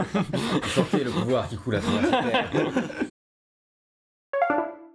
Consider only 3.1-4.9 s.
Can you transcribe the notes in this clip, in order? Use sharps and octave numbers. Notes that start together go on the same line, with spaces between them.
C#5
F5
D4
E4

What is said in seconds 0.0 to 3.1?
Sentez le pouvoir qui coule à travers.